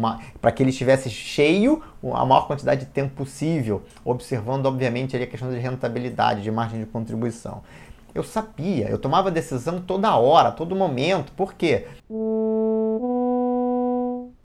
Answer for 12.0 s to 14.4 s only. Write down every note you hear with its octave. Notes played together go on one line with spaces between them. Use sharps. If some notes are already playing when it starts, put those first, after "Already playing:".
A3
B3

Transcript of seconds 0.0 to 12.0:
para que ele estivesse cheio a maior quantidade de tempo possível, observando, obviamente, ali a questão de rentabilidade, de margem de contribuição. Eu sabia, eu tomava decisão toda hora, todo momento. Por quê?